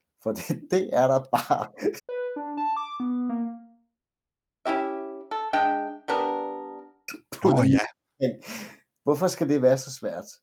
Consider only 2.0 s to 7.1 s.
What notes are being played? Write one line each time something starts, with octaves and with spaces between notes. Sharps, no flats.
B4
D4
A5
D6
B3
A#3
C#4 E4 G4 E5
A4
G#3 D4 E5 G5
G3 B3 D4 A#4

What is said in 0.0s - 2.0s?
For det, det er der bare